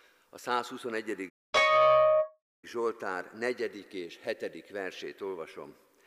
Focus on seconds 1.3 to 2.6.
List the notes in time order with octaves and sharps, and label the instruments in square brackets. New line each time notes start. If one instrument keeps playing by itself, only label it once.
[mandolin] C#5 D#5 C#6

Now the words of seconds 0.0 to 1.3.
a 121.